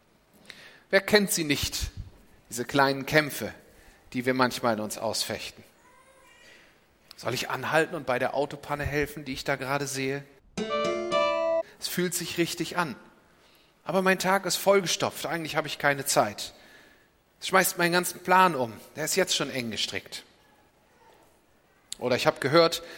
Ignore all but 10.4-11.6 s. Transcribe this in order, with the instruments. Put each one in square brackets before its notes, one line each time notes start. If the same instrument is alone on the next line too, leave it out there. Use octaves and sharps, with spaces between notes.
[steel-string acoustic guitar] A3
[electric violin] D5
[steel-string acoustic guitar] F4
[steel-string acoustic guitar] E4 [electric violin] D5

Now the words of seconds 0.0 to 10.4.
Wer kennt sie nicht, diese kleinen Kämpfe, die wir manchmal in uns ausfechten. Soll ich anhalten und bei der Autopanne helfen, die ich da gerade sehe?